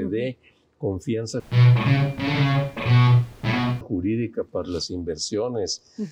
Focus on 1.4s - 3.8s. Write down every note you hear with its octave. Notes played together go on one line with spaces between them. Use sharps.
B2
C#3
C#3
D3
C#3
B2
A2
B2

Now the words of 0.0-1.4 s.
dé confianza